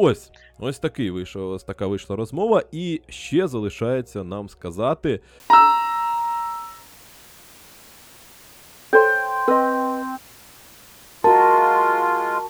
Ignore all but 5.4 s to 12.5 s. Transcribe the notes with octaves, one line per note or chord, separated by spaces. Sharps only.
A#5 E6
A4 C5 C#5 G5 C6
C4 B4 D#5
G#3 F4 F#4 A#4 A5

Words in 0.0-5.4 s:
ось, ось такий вийшов, ось така вийшла розмова. І ще залишається нам сказати